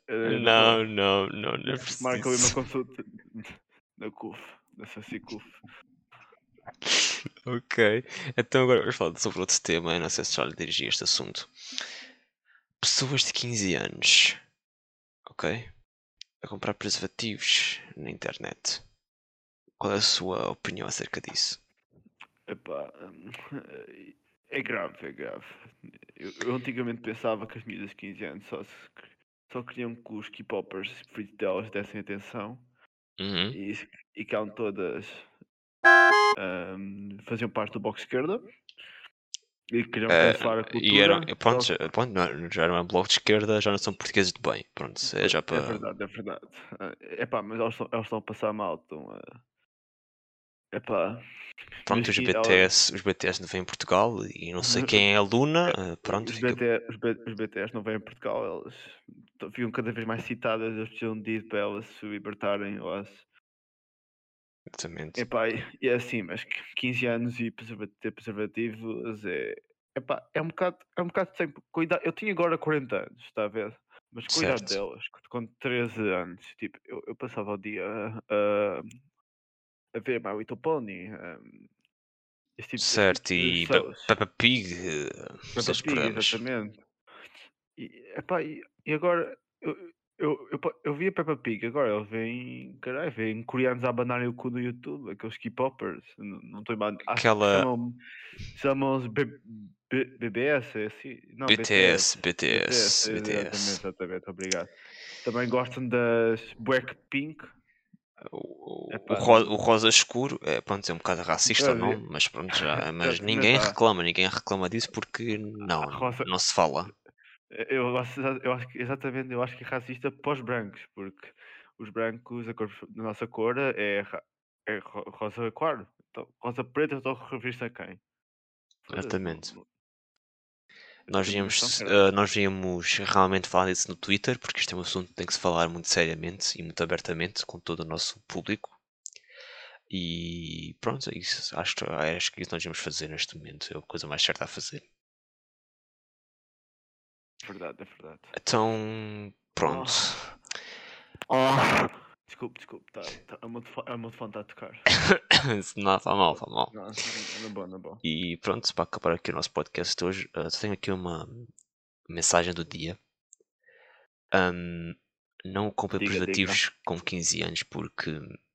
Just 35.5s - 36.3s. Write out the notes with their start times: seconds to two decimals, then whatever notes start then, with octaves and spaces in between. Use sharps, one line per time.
35.85 F4 E5 G5 G#6
36.11 G#4 C6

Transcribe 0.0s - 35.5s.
Eh, Não, não, não, não é preciso. Marca ali uma consulta na CUF, na Saci CUF. Ok. Então agora vamos falar sobre outro tema. Eu não sei se já lhe dirigi este assunto. Pessoas de 15 anos. Ok? A comprar preservativos na internet. Qual é a sua opinião acerca disso? Epá, hum, é grave, é grave. Eu, eu antigamente pensava que as miúdas de 15 anos só, se, só queriam que os K-popers delas dessem atenção Uhum. e, e que eram todas